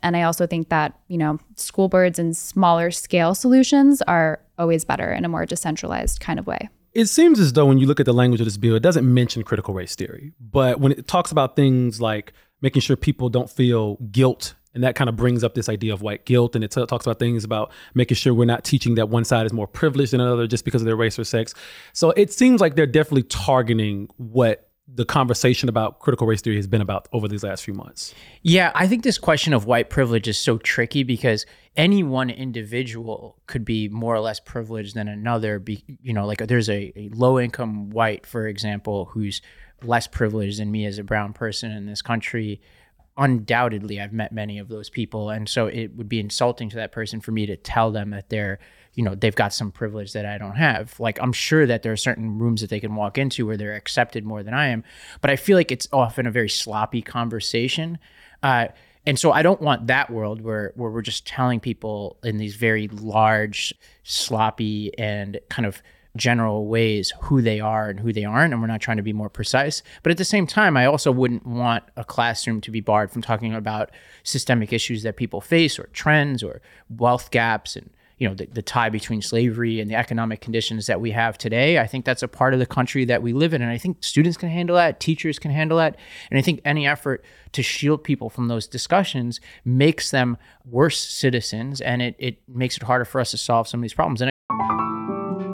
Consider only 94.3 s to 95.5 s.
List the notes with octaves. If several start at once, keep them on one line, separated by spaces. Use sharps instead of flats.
A2 A5 C#6
G5 B5
E3 B5 D6
C#6 E6
E3
G3
F#3